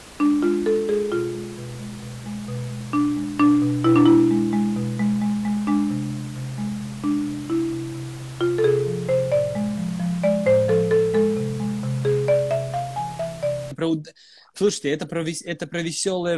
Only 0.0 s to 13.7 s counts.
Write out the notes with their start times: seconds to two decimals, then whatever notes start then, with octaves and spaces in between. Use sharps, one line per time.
0.20 G#3 D4
0.43 G#3 F4
0.66 G#3 A4
0.89 G#3 G#4
1.12 B2 F4
1.35 G#3
1.58 B2
1.79 G#3
2.02 B2
2.26 G#3
2.48 B2
2.71 G#3
2.93 B2 D4
3.16 G#3
3.39 B2 D4
3.62 B2
3.84 B2 E4
3.96 D4
4.06 G#3 E4
4.31 G#3
4.53 G#3
4.77 B2
5.00 G#3
5.22 G#3
5.45 G#3
5.67 G#3 D4
5.90 C3
6.13 C3
6.36 C3
6.58 G#3
6.82 C3
7.03 G#3 D4
7.26 C3
7.50 C3 E4
7.72 C3
7.95 C3
8.19 C3
8.40 C3 F4
8.58 A4
8.63 C3 G#4
8.86 F3
9.09 C3 C5
9.32 A2 D5
9.55 G#3
9.77 F3
10.00 F3
10.24 G#3 D5
10.46 A2 C5
10.68 F3 A4
10.91 F3 A4
11.14 G#3 A4
11.37 C3
11.60 G#3
11.83 C3
12.05 C3 G#4
12.28 C3 D5
12.51 C3 E5
12.74 C3 F5
12.96 E3 G#5
13.19 E3 E5
13.42 C3 D5